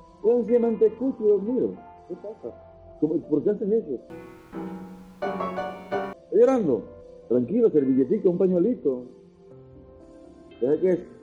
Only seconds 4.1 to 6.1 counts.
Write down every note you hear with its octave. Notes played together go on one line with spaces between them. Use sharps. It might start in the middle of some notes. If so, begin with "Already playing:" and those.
Already playing: E2 B2 F#3
F#2 E3 G3
F#2 C#3 G3 D5 F#5
C#5 E5
D5 F#5
C#3 G3 D5 F#5